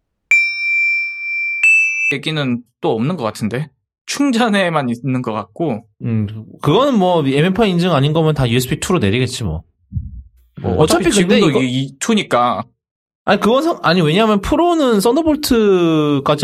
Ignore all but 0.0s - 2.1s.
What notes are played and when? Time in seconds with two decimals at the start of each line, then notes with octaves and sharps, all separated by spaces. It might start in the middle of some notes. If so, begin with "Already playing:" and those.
0.31 D7
1.63 E7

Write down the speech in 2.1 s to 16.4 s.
얘기는 또 없는 것 같은데 충전에만 있는 것 같고 음, 그거는 뭐 MFI 인증 아닌 거면 다 USB 2로 내리겠지 뭐. 뭐 어차피 어차피 근데 지금도 이거- 이 2니까 아니 그건 상- 아니 왜냐하면 프로는 썬더볼트까지